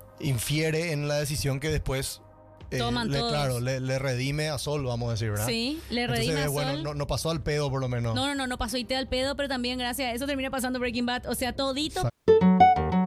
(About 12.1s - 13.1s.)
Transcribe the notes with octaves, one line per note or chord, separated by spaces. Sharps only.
A4
F#3
F#5
D#2
F#3